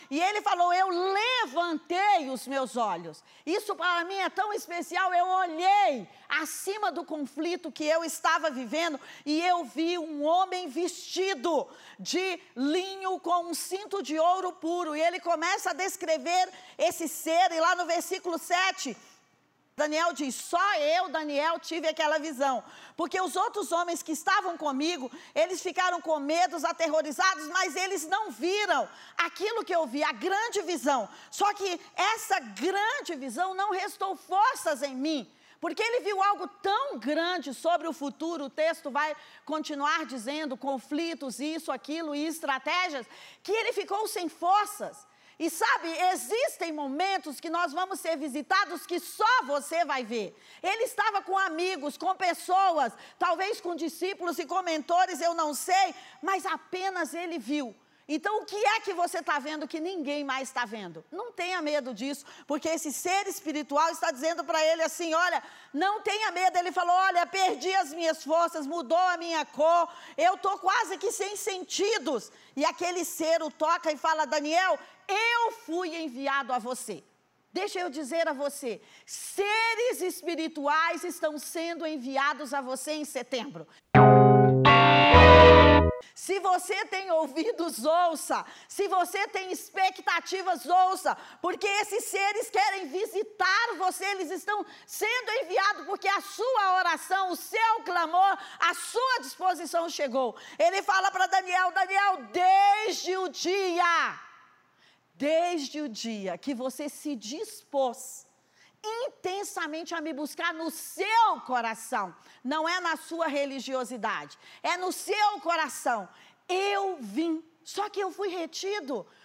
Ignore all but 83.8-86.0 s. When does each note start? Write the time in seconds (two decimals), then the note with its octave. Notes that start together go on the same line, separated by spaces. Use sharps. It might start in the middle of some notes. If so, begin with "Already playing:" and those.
83.95 C3 G#3 F#5
84.66 D4 F5 C#6 B6
85.13 E2 B4 D#5 B5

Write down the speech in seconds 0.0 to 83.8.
E ele falou: Eu levantei os meus olhos. Isso para mim é tão especial. Eu olhei acima do conflito que eu estava vivendo e eu vi um homem vestido de linho com um cinto de ouro puro. E ele começa a descrever esse ser, e lá no versículo 7 Daniel diz: só eu, Daniel, tive aquela visão. Porque os outros homens que estavam comigo, eles ficaram com medos, aterrorizados, mas eles não viram aquilo que eu vi, a grande visão. Só que essa grande visão não restou forças em mim. Porque ele viu algo tão grande sobre o futuro, o texto vai continuar dizendo conflitos, isso, aquilo e estratégias, que ele ficou sem forças. E sabe, existem momentos que nós vamos ser visitados que só você vai ver. Ele estava com amigos, com pessoas, talvez com discípulos e com mentores, eu não sei, mas apenas ele viu. Então, o que é que você está vendo que ninguém mais está vendo? Não tenha medo disso, porque esse ser espiritual está dizendo para ele assim: olha, não tenha medo. Ele falou: olha, perdi as minhas forças, mudou a minha cor, eu estou quase que sem sentidos. E aquele ser o toca e fala: Daniel, eu fui enviado a você. Deixa eu dizer a você: seres espirituais estão sendo enviados a você em setembro.